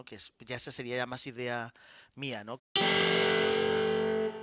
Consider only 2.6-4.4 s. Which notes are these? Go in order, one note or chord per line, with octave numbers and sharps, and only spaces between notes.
A3 G4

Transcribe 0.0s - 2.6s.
Que es, ya esa sería ya más idea mía, ¿no?